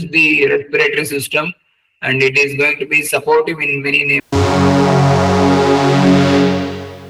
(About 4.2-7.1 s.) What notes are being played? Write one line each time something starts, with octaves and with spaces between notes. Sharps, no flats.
F#2 C#3